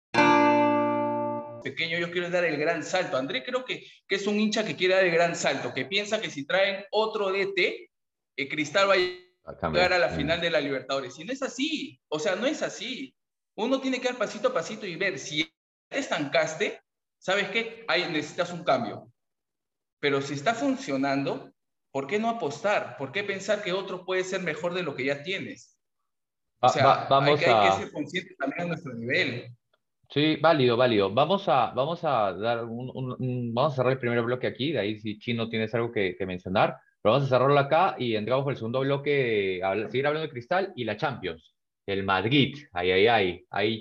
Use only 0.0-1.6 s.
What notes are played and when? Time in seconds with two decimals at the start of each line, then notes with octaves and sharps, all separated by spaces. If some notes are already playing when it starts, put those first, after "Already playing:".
0.14 A#2 D4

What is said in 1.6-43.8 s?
pequeño, ellos quieren dar el gran salto. André creo que, que es un hincha que quiere dar el gran salto, que piensa que si traen otro DT, el Cristal va a llegar a la final de la Libertadores. Y no es así, o sea, no es así. Uno tiene que ir pasito a pasito y ver si te estancaste, ¿sabes qué? Ahí necesitas un cambio. Pero si está funcionando, ¿por qué no apostar? ¿Por qué pensar que otro puede ser mejor de lo que ya tienes? O sea, vamos hay, que, hay que ser conscientes también a nuestro nivel. Sí, válido, válido. Vamos a, vamos a dar un, vamos a cerrar el primer bloque aquí, de ahí si Chino tienes algo que, mencionar, pero vamos a cerrarlo acá y entramos por el segundo bloque, a seguir hablando de Cristal y la Champions. El Madrid, ay, ay, ay, ahí